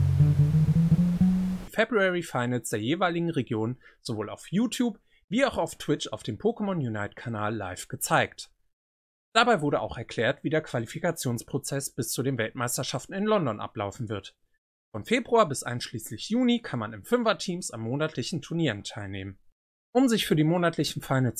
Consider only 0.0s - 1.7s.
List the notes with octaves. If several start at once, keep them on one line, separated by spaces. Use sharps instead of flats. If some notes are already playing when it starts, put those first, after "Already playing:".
Already playing: F#2 C#3
D3
D3
D#3
D#3
E3
E3
F3
F#3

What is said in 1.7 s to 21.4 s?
February Finals der jeweiligen Region sowohl auf YouTube wie auch auf Twitch auf dem Pokémon Unite Kanal live gezeigt. Dabei wurde auch erklärt, wie der Qualifikationsprozess bis zu den Weltmeisterschaften in London ablaufen wird. Von Februar bis einschließlich Juni kann man im Fünferteams an monatlichen Turnieren teilnehmen. Um sich für die monatlichen Finals